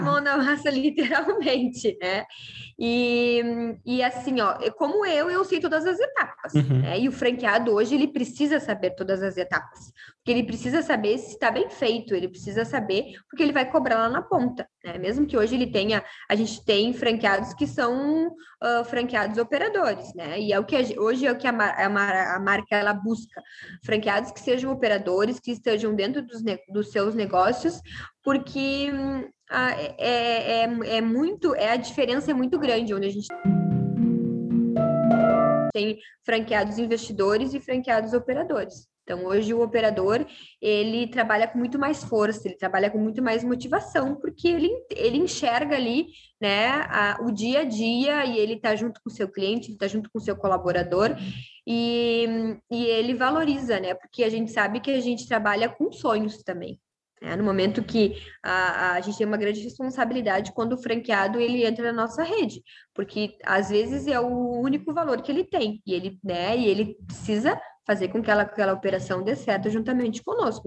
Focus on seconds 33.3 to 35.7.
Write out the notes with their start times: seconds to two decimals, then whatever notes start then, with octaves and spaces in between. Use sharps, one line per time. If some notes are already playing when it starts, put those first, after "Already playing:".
Already playing: F5
33.45 E3 G3
33.71 C3
33.97 A#3
34.03 F3
34.25 C3
34.50 F3 A#3
34.76 D3 E5
35.03 F3 A#3
35.11 F5
35.20 E5
35.30 D3 D5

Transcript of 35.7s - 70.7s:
tem franqueados investidores e franqueados operadores. Então, hoje o operador, ele trabalha com muito mais força, ele trabalha com muito mais motivação, porque ele, ele enxerga ali, né, a, o dia a dia e ele está junto com o seu cliente, está junto com o seu colaborador e, e ele valoriza, né, porque a gente sabe que a gente trabalha com sonhos também. É, no momento que a, a, gente tem uma grande responsabilidade quando o franqueado ele entra na nossa rede, porque às vezes é o único valor que ele tem e ele, né, e ele precisa fazer com que aquela, aquela operação dê certo juntamente conosco.